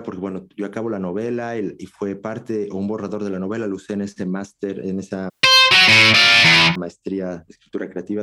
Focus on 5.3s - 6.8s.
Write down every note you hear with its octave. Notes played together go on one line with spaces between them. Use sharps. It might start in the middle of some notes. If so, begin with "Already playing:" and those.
C5
F#3 F#4
A2
D5 F5
E2